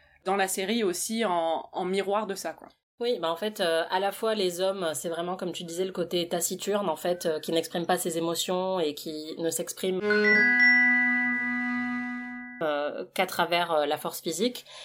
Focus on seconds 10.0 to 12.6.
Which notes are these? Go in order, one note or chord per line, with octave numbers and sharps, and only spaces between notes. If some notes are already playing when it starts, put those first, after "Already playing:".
Already playing: G#3
F#6
B6
B3 G#6
B6
B3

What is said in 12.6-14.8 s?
euh, qu'à travers la force physique.